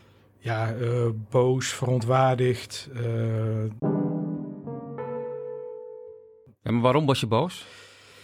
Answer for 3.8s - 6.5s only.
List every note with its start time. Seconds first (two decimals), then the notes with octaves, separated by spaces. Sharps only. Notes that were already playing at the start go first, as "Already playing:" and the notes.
3.82 D3 E3 G3 G#3 B3 D4
4.64 C#3 A#3
4.98 A4 B4